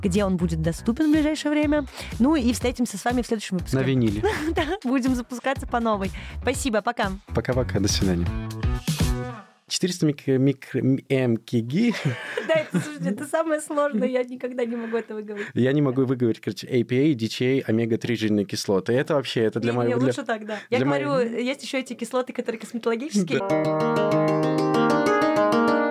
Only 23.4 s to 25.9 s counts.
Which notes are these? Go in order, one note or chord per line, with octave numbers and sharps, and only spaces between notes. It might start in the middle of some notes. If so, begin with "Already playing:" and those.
Already playing: G3 A#3
D#3
D#3
A#3
G#3
D#3
G4
C4
G4
A#3
D4
G#4
D#4
G#3
A#3
D4